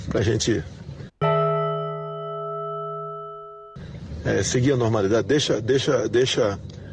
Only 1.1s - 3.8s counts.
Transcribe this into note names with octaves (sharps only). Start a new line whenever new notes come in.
D#3 G#4 D5 E5 A5 E6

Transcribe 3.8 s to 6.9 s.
é, seguir a normalidade. Deixa, deixa, deixa